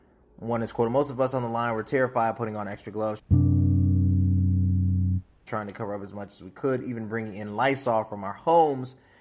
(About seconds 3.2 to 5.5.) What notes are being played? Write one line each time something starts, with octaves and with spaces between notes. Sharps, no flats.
F#2 C3 D4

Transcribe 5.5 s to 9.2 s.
trying to cover up as much as we could, even bringing in Lysol from our homes